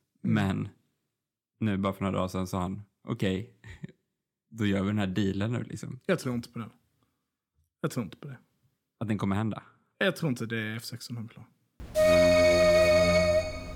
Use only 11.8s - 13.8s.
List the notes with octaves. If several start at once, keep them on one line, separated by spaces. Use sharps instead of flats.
F2 D#5 D#6 C#7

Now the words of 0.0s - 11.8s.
Men nu bara för några dagar sedan sa han, okej, då gör vi den här dealen nu liksom. jag tror inte på det. Jag tror inte på det. Att den kommer hända. Jag tror inte det är F16 han vill ha.